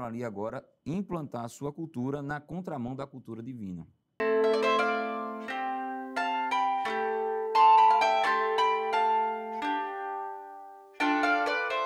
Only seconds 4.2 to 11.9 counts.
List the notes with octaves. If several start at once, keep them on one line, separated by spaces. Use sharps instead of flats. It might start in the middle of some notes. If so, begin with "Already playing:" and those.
Already playing: A3 C4 E4
E5
D5
C5 E5
D5 F5
C4 G4
F5 A5
G5 B5
A3 E4 G4
A5 C6
G5 B5
F5
E5 G5
A3 E4 G4 A5 C6
G5 B5
F5 A5
D4 G4
D4 F4 A4 E5 G5
D5 F5
B4 D5
C5 E5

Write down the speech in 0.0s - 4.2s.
ali agora implantar a sua cultura na contramão da cultura divina.